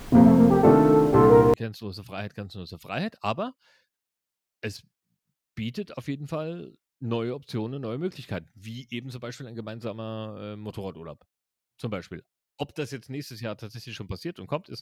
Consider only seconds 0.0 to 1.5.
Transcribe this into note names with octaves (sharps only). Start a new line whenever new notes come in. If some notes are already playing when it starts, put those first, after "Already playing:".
F1 F2 C3 A#3
A3
A#3
G4
C3 D#3 A3 D4 F4 A4
C2 A#2 G3 D4 G4 A4
A#4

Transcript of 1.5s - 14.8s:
grenzenlose Freiheit, grenzenlose Freiheit, aber es bietet auf jeden Fall neue Optionen, neue Möglichkeiten, wie eben zum Beispiel ein gemeinsamer äh, Motorradurlaub. Zum Beispiel. Ob das jetzt nächstes Jahr tatsächlich schon passiert und kommt, ist